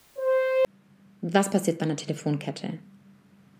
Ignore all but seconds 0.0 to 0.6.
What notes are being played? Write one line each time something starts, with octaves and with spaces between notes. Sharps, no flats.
C5